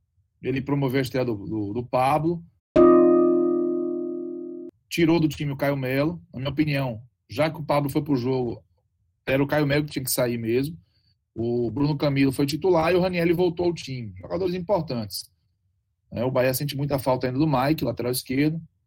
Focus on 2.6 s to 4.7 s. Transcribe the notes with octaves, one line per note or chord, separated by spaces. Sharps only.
C4 D#4 F4 D5 D#5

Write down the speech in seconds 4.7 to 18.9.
tirou do time o Caio Melo. Na minha opinião, já que o Pablo foi pro jogo, era o Caio Melo que tinha que sair mesmo. O Bruno Camilo foi titular e o Raniel voltou ao time. Jogadores importantes. É, o Bahia sente muita falta ainda do Mike, lateral esquerdo,